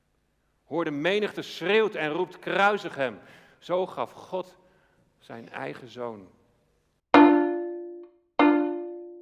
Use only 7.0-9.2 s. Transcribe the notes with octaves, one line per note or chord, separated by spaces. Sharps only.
D4 F4
D4 F4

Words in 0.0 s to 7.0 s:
Hoor de menigte schreeuwt en roept kruisig hem. Zo gaf God zijn eigen zoon.